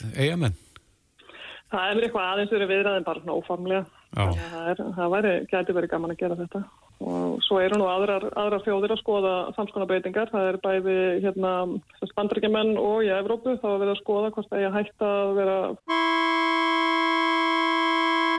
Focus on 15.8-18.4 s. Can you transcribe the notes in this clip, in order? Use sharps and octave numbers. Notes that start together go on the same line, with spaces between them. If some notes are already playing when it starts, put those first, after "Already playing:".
E4 C6 C#6